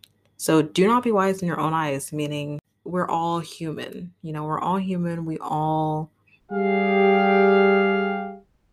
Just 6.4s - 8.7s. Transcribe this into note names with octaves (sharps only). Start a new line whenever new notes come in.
G3 G4 G#4 F5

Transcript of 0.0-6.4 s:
So, do not be wise in your own eyes, meaning we're all human. You know, we're all human. We all,